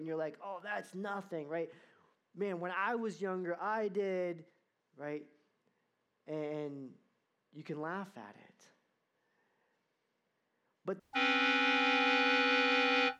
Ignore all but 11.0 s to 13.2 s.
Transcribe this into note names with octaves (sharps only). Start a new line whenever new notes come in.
C4 C#4 B4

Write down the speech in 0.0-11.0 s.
and you're like, oh, that's nothing, right? Man, when I was younger, I did, right? And you can laugh at it. But